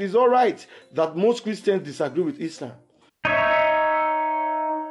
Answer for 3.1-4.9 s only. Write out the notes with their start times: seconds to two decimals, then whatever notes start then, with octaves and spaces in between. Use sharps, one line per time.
3.25 D#4 C#5 E5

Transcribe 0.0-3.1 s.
It's all right that most Christians disagree with Islam,